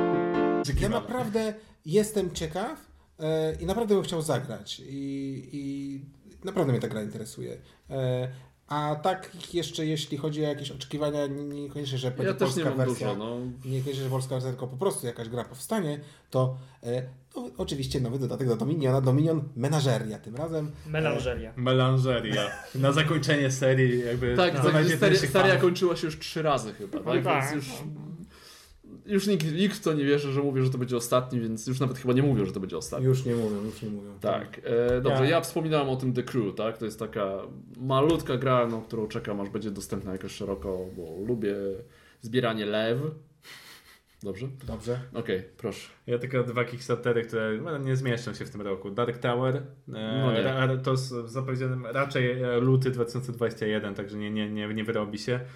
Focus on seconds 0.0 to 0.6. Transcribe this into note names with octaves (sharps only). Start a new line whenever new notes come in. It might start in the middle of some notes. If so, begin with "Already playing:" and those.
Already playing: F3 A3 D4 F4
F3
A3 D4 F4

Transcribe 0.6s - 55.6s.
ja naprawdę jestem ciekaw e, i naprawdę bym chciał zagrać. I, I naprawdę mnie ta gra interesuje. E, a tak jeszcze jeśli chodzi o jakieś oczekiwania, nie- niekoniecznie, że będzie Ja też nie polska mam wersja, dużo, no. niekoniecznie, że polska wersja, tylko po prostu jakaś gra powstanie, to e, no, oczywiście nowy dodatek do Dominiona, Dominion Menageria tym razem. Melanżeria. Melanżeria. Na zakończenie serii jakby... Tak, tak seria, seria kończyła się już trzy razy chyba, tak? tak. Więc już, już nikt, nikt w to nie wierzy, że mówię, że to będzie ostatni, więc już nawet chyba nie mówią, że to będzie ostatni. Już nie mówią, już nie mówią. Tak, e, dobrze, Ja- ja... wspominałem o tym The Crew, tak? To jest taka malutka gra, na którą czekam, aż będzie dostępna jakoś szeroko, bo lubię zbieranie lew. Dobrze? Dobrze. Okej, proszę. Ja tylko dwa Kickstartery, które no, nie zmieszczą się w tym roku. Dark Tower, e, No nie. ra, to jest zapowiedziane raczej e, luty 2021, także nie, nie, nie, nie wyrobi się.